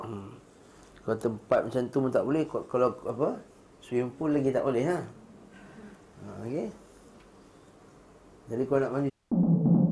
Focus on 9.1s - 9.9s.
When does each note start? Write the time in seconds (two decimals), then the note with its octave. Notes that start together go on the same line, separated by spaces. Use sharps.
9.31 F3
9.43 E3
9.54 D3
9.65 E3
9.74 F3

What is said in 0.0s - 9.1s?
hmm. Kalau tempat macam tu pun tak boleh Kalau apa Swimming pool lagi tak boleh ha? ha okay. Jadi kalau nak mandi